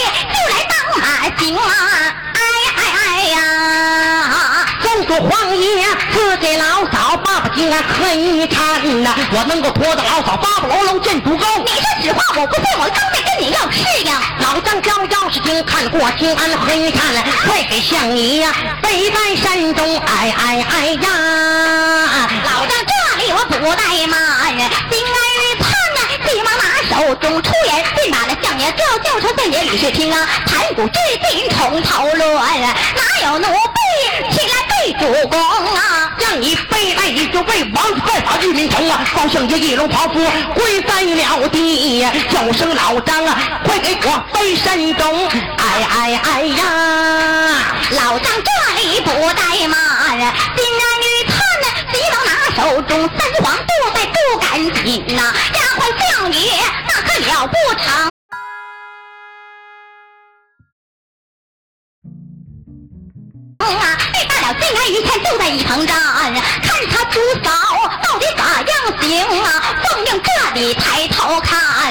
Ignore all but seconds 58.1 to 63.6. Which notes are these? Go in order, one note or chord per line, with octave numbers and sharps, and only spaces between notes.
G#4 B5 F6 F#6 G#6
B1 D3 F3 A#3
G1 D2 A2
F1 C#2 A#3 D4
B1 E2 B2 F#3
B2 D#3 G3 G#3
B2 C#4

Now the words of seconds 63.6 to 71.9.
啊！被大了金安玉灿就在一旁站，看他主嫂的咋样行啊？凤英这里抬头看，